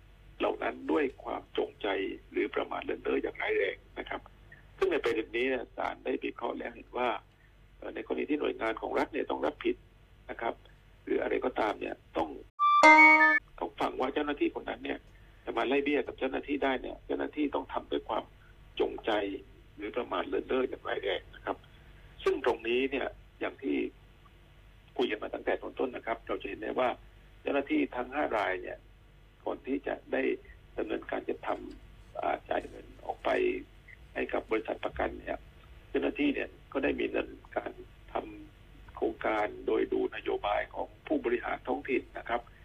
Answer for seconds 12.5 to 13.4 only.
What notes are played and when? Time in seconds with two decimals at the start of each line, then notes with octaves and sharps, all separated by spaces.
12.60 D6
12.83 D#4 C7
12.97 C#7
13.20 A6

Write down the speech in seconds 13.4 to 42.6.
ต้องฟังว่าเจ้าหน้าที่คนนั้นเนี่ยจะมาไล่เบี้ยกับเจ้าหน้าที่ได้เนี่ย เจ้าหน้าที่ต้องทำด้วยความจงใจหรือประมาทเลินเล่ออย่างร้ายแรงนะครับซึ่งตรงนี้เนี่ยอย่างที่คุยกันมาตั้งแต่ต้นๆนะครับ เราจะเห็นได้ว่าจ้าหน้าที่ทั้งห้ารายเนี่ยก่อนที่จะได้ดำเนินการจะทำอ่าจ่ายเงินออกไปให้กับบริษัทประกันเนี่ยเจ้าหน้าที่เนี่ยก็ได้มีดำเนินการทำโครงการโดยดูนโยบายของผู้บริหารท้องถิ่นนะครับ